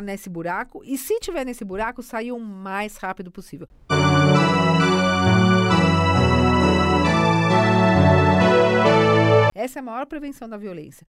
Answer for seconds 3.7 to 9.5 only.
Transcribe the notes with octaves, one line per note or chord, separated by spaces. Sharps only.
F#2 D3 F#3 D6 F#6
F#2 E3 B5 E6
F#2 F#3 D6 F#6
A2 F#3
F#2 E3 B5 E6
E2 B2 F#3 B5 E6
E2 D3 F#3 B5 E6
A2 E3 A5 D6
A2 F#3 E5 A5
F#2 D3 F#3
A2 F#3 B4 E5
A2 E3 A4 D5